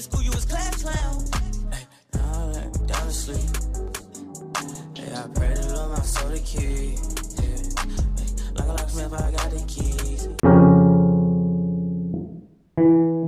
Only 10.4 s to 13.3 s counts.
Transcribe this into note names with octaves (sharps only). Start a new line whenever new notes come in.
F2 C#3 C#4 G4 A#4
E3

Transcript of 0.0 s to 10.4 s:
school you was class clown. Hey, now I let me down to sleep. Hey, I pray to Lord my soul to keep. Yeah. Like a locksmith, I got the keys.